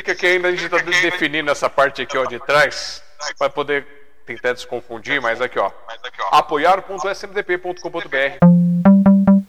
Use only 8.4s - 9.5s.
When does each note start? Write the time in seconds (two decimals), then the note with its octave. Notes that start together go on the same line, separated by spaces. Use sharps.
8.42 F3
8.85 G3
9.06 G3
9.27 G3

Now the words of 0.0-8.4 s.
que aqui ainda a gente está definindo essa parte aqui ó, de trás para poder tentar desconfundir, mas aqui ó, apoiar.smdp.com.br,